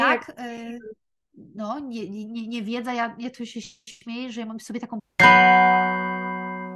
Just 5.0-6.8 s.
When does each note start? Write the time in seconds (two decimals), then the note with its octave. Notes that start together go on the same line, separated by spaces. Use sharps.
5.20 F#3 B3 B5 G6 C7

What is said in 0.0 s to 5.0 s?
Tak. Jak... Y no, nie, nie, nie wiedza, ja, ja tu się śmieję, że ja mam sobie taką